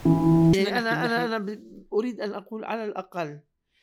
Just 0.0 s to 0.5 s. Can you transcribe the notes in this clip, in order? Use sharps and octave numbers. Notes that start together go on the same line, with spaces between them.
E3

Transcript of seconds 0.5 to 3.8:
يعني أنا أنا. أنا أريد أن أقول على الأقل